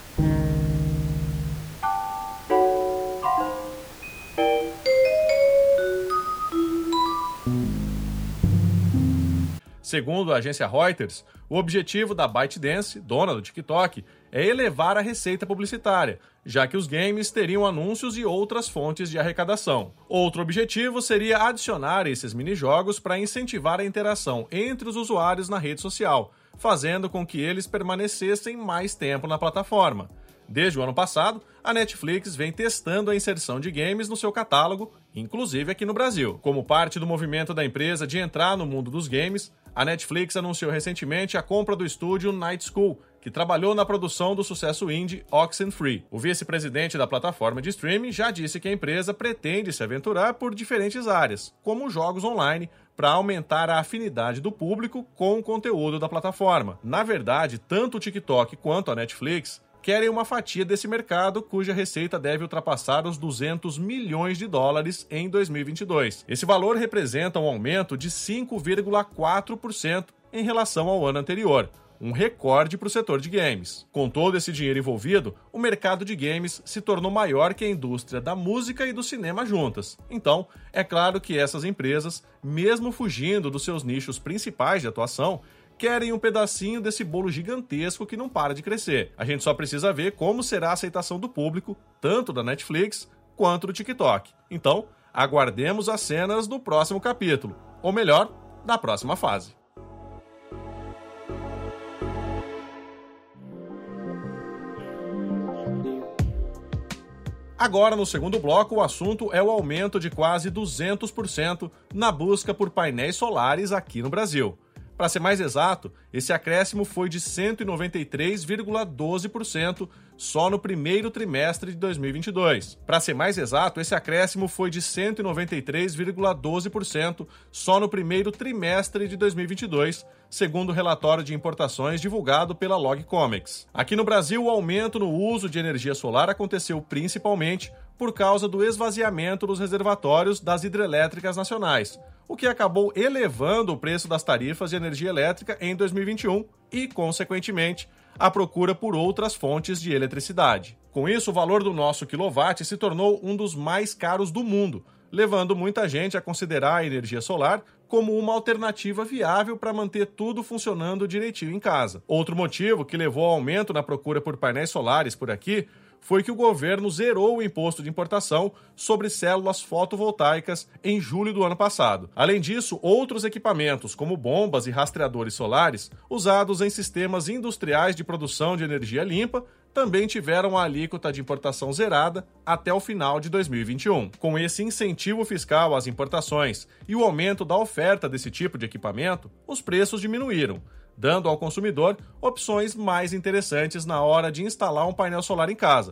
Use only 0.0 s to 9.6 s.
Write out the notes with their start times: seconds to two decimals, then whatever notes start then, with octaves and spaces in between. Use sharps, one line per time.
0.18 G#1 C#2 D#3
1.83 G5 A5 D6 F#6
2.50 D#4 F#4 A4 C#5 F#5 B5
3.23 F5 F#5 B5 C6 D6
3.37 D#4 C5
4.02 D#7
4.38 E4 A#4 D5 G5 D7 G7
4.86 C5
5.05 D#5
5.29 C#5
5.78 F#4
6.10 D#6
6.52 E4
6.93 B5
7.06 D6
7.46 B2
7.63 G#1 G#2
8.43 G2 C3 E3 F3
8.94 F2 A#2 D#3 C4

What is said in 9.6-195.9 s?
Segundo a agência Reuters, o objetivo da ByteDance, dona do TikTok, é elevar a receita publicitária, já que os games teriam anúncios e outras fontes de arrecadação. Outro objetivo seria adicionar esses minijogos para incentivar a interação entre os usuários na rede social, fazendo com que eles permanecessem mais tempo na plataforma. Desde o ano passado, a Netflix vem testando a inserção de games no seu catálogo, inclusive aqui no Brasil. Como parte do movimento da empresa de entrar no mundo dos games, a Netflix anunciou recentemente a compra do estúdio Night School, que trabalhou na produção do sucesso indie Oxenfree. O vice-presidente da plataforma de streaming já disse que a empresa pretende se aventurar por diferentes áreas, como jogos online, para aumentar a afinidade do público com o conteúdo da plataforma. Na verdade, tanto o TikTok quanto a Netflix querem uma fatia desse mercado cuja receita deve ultrapassar os 200 milhões de dólares em 2022. Esse valor representa um aumento de 5,4% em relação ao ano anterior, um recorde para o setor de games. Com todo esse dinheiro envolvido, o mercado de games se tornou maior que a indústria da música e do cinema juntas. Então, é claro que essas empresas, mesmo fugindo dos seus nichos principais de atuação, querem um pedacinho desse bolo gigantesco que não para de crescer. A gente só precisa ver como será a aceitação do público, tanto da Netflix quanto do TikTok. Então, aguardemos as cenas do próximo capítulo, ou melhor, da próxima fase. Agora, no segundo bloco, o assunto é o aumento de quase 200% na busca por painéis solares aqui no Brasil. Para ser mais exato, esse acréscimo foi de 193,12% só no primeiro trimestre de 2022. Para ser mais exato, esse acréscimo foi de 193,12% só no primeiro trimestre de 2022, segundo o relatório de importações divulgado pela Logcomics. Aqui no Brasil, o aumento no uso de energia solar aconteceu principalmente por causa do esvaziamento dos reservatórios das hidrelétricas nacionais o que acabou elevando o preço das tarifas de energia elétrica em 2021 e, consequentemente, a procura por outras fontes de eletricidade. Com isso, o valor do nosso quilowatt se tornou um dos mais caros do mundo, levando muita gente a considerar a energia solar como uma alternativa viável para manter tudo funcionando direitinho em casa. Outro motivo que levou ao aumento na procura por painéis solares por aqui foi que o governo zerou o imposto de importação sobre células fotovoltaicas em julho do ano passado. Além disso, outros equipamentos, como bombas e rastreadores solares, usados em sistemas industriais de produção de energia limpa, também tiveram a alíquota de importação zerada até o final de 2021. Com esse incentivo fiscal às importações e o aumento da oferta desse tipo de equipamento, os preços diminuíram, dando ao consumidor opções mais interessantes na hora de instalar um painel solar em casa.